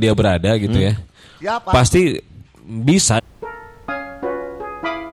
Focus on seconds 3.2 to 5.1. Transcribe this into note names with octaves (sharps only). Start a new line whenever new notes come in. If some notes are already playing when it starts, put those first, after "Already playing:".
A4 A#4
C#4 F5 G#5 D#6
C#4 F4 F#4 B4
G#4
E4 F5 B5 D6 D#6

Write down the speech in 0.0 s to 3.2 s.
dia berada gitu ya, Ya apa? pasti bisa